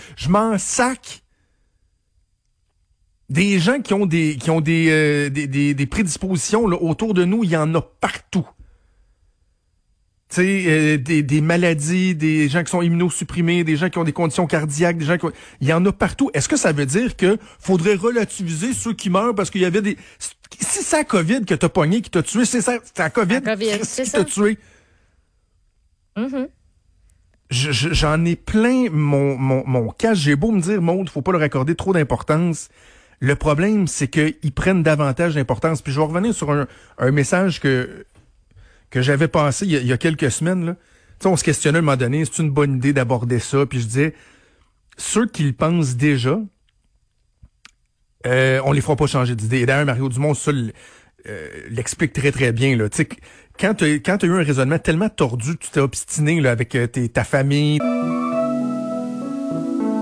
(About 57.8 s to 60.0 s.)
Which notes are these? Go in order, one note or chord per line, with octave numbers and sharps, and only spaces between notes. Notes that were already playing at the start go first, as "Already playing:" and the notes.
Already playing: B3 D5 E5 D6 E6
E3 D6
C#6
D5 D6
D3 E5 E6
G#3
B3
C#4
E3
A3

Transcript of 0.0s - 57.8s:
Je m'en sac. Des gens qui ont des qui ont des euh, des, des, des prédispositions là, autour de nous, il y en a partout. Tu sais, euh, des, des maladies, des gens qui sont immunosupprimés, des gens qui ont des conditions cardiaques, des gens qui ont... Il y en a partout. Est-ce que ça veut dire que faudrait relativiser ceux qui meurent parce qu'il y avait des... Si c'est la COVID que t'as pogné, qui t'a tué, c'est ça, c'est la COVID, La COVID, qui t'a tué? Je- je- J'en ai plein mon, mon, mon cas. J'ai beau me dire, Maud, faut pas leur accorder trop d'importance. Le problème, c'est qu'ils prennent davantage d'importance. Puis je vais revenir sur un, message que, que j'avais passé il y, a, quelques semaines. Là. Tu sais, on se questionnait à un moment donné, c'est une bonne idée d'aborder ça? Puis je disais, ceux qui le pensent déjà, euh, on les fera pas changer d'idée. Et d'ailleurs, Mario Dumont, ça, euh, l'explique très très bien. Là. Tu sais, quand tu as eu un raisonnement tellement tordu, tu t'es obstiné avec euh, ta famille,